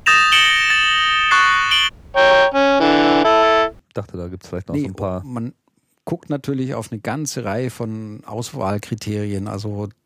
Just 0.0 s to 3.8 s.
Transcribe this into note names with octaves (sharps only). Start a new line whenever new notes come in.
D#6 G6 A6 A#6 E7 F7
A6 C#7 D7 E7 F#7 G7
A6
C#6 F#6 A6 C7
D7 F#7 G7
C#5 G5 A#5
C#4
D3 E3
E4 A4